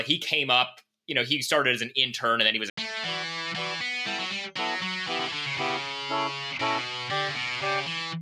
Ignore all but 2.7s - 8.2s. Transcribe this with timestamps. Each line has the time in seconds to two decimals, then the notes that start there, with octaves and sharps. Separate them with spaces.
2.78 A3
3.04 E3 F#4 B4 D5 F#5
3.55 E3 F#4 B4 D5 F#5
3.81 B3
4.06 G3 B3 E4 A4
4.19 F#3
4.31 G3
4.57 F#3 B3 E4 A4
4.82 F#3
5.07 E3 B3 E4 G4
5.20 D3
5.28 E3
5.33 D3
5.46 C#3
5.58 C#3 B3 E4 G4
6.09 C#4 E4 A4 C#5
6.60 B2 C#4 E4 A4 C#5
7.10 D3 G4 D5 G5
7.28 C#3
7.36 B2
7.61 C#3 G4 D5 G5
7.86 E3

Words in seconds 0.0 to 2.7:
Like, he came up, you know, he started as an intern and then he was